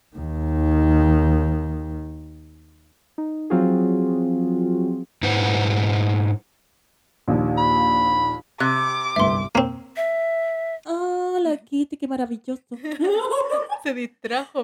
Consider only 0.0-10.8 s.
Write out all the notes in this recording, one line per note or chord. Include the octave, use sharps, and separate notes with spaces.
D#2 D#3
D#4
F3 F#3 C4 F4 F#4 G#4
G#2 E4 B4 C5 F#5
A#1 D#2
B5
C3 D6 F#6
G1 C2 E5 C6
A#3 C4
E5